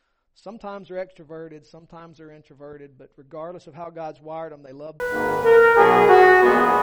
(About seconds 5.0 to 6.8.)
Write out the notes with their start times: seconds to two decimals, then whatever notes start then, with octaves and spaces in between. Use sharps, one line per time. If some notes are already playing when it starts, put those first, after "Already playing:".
Already playing: B4
5.09 G#1 G#2 D#3 A#3
5.43 A#4
5.76 B1 B2 F#3 G#4
6.09 F#4
6.42 A#1 A#2 G#3 B3 G#4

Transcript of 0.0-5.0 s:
Sometimes they're extroverted, sometimes they're introverted, but regardless of how God's wired them, they love